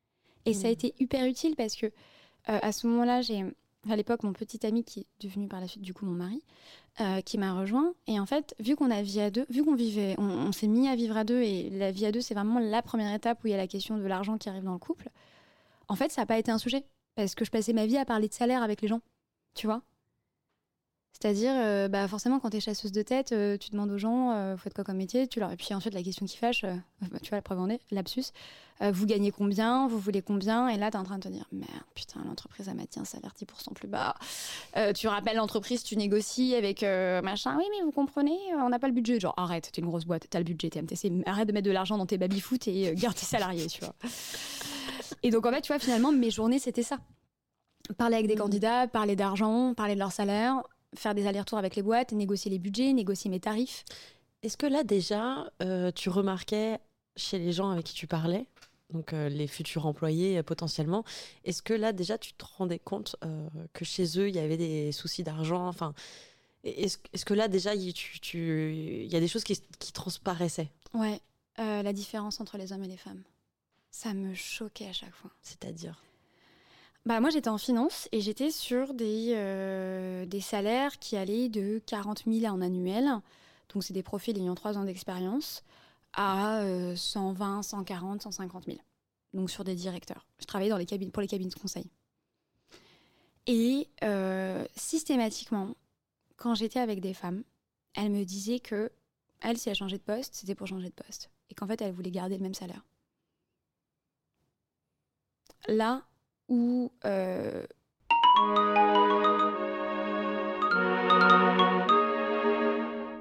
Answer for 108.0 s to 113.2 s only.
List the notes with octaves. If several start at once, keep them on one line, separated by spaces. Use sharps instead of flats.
A#5
B5
G#3 D#4 G#4 B4 C#6
D#6
G#5
B5
C#6
D#6
D#6
G#3 D#4 F#4 C#5
D#6
F#3 B3 F#4 A#4 F6
D#6
F6
D#6
C#6
A#3 D#4 G#4 C#5 D#6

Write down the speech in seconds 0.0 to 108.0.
Et ça a mmh. été hyper utile parce que euh, à ce moment-là, j'ai à l'époque mon petit ami qui est devenu par la suite du coup mon mari, euh, qui m'a rejoint. Et en fait, vu qu'on a vie à deux, vu qu'on vivait, on, s'est mis à vivre à deux et la vie à deux, c'est vraiment la première étape où il y a la question de l'argent qui arrive dans le couple. En fait, ça n'a pas été un sujet parce que je passais ma vie à parler de salaire avec les gens, tu vois. C'est-à-dire, euh, bah forcément, quand tu es chasseuse de tête, euh, tu demandes aux gens, euh, vous faites quoi comme métier tu leur... Et puis ensuite, la question qui fâche, bah, tu vois, la preuve en est, lapsus, vous gagnez combien Vous voulez combien Et là, tu es en train de te dire, merde, putain, l'entreprise, elle m'a dit un salaire 10% plus bas. tu rappelles l'entreprise, tu négocies avec machin. Oui, mais vous comprenez, on n'a pas le budget. Genre, arrête, t'es une grosse boîte, t'as le budget, TMTC, arrête de mettre de l'argent dans tes baby-foot et garde tes salariés, tu vois. Et donc, en fait, tu vois, finalement, mes journées, c'était ça. Parler avec des mmh. candidats, parler d'argent, parler de leur salaire, faire des allers-retours avec les boîtes, négocier les budgets, négocier mes tarifs. Est-ce que là déjà, euh, tu remarquais chez les gens avec qui tu parlais, donc euh, les futurs employés euh, potentiellement, est-ce que là déjà tu te rendais compte que chez eux il y avait des soucis d'argent Enfin, est-ce, que là déjà il y a des choses qui, qui transparaissaient? Ouais, la différence entre les hommes et les femmes. Ça me choquait à chaque fois. C'est-à-dire? Bah, moi, j'étais en finance et j'étais sur des, euh, des salaires qui allaient de 40 000 en annuel. Donc, c'est des profils ayant 3 ans d'expérience à 120, 140, 150 000. Donc, sur des directeurs. Je travaillais dans les pour les cabines de conseil. Et euh, systématiquement, quand j'étais avec des femmes, elle me disait que elle, si elle changeait de poste, c'était pour changer de poste. Et qu'en fait, elle voulait garder le même salaire. Là où, euh,